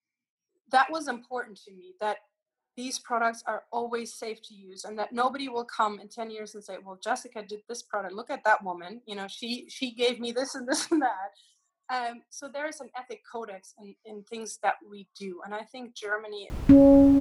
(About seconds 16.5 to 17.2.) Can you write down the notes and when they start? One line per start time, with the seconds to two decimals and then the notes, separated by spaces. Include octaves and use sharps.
16.69 C#4